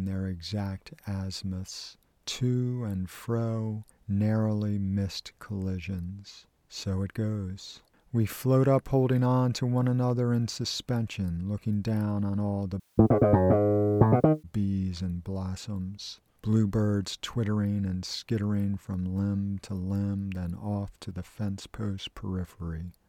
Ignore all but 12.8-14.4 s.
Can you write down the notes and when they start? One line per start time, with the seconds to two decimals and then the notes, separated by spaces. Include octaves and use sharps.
12.99 A2
13.10 G#2
13.21 G#2
13.33 F#2
13.50 G#2
14.01 A2
14.12 B2
14.24 D#3